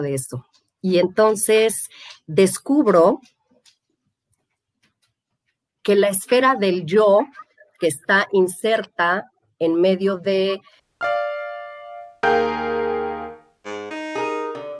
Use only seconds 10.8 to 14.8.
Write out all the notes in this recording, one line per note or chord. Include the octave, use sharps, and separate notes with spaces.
D5 F5 F6
D#2 G#4 A#4 F5 G5 G6
G#2
D#4
G#4 A#4
D3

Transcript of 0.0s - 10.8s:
de eso. Y entonces descubro que la esfera del yo, que está inserta en medio de